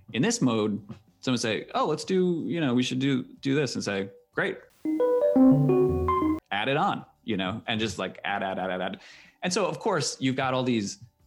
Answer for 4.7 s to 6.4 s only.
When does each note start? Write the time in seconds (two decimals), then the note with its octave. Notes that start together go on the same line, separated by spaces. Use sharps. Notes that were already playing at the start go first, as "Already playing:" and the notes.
4.85 D#4
5.00 B4
5.21 D5
5.36 C4
5.51 D3
5.69 F#4
5.89 E2
6.08 C6
6.22 D#4